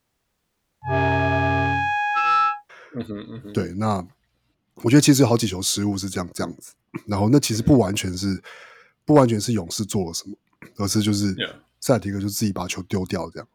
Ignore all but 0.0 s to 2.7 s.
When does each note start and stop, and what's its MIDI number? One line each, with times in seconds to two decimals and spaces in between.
0.85 1.89 42
0.85 1.89 48
0.85 2.57 80
2.16 2.50 88